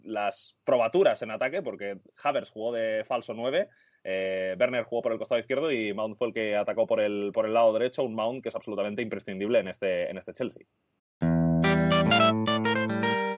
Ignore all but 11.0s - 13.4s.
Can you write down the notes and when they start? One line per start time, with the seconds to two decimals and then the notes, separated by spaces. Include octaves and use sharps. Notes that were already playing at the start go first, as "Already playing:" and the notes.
11.22 E2
11.64 G3 G4
11.92 D5
12.06 A2
12.11 F5
12.20 E5
12.47 A2 D5
12.65 A#4
12.75 C5
12.89 G3
13.03 A#4